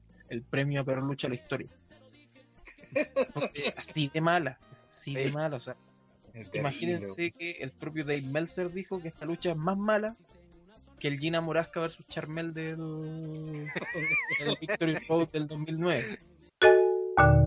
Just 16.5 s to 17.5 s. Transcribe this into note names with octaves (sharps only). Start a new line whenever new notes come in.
F#4 A4 D#5 G#5
D#2 A#2 D3